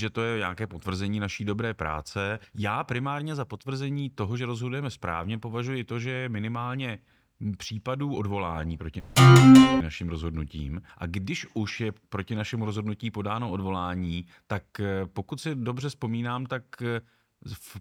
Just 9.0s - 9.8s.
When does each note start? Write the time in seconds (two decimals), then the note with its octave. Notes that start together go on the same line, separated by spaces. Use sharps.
9.16 C3 E3 F3 F4
9.36 C4 C5
9.55 C4 C5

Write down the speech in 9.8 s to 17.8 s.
našim rozhodnutím. A když už je proti našemu rozhodnutí podáno odvolání, tak eh, pokud si dobře vzpomínám, tak eh, v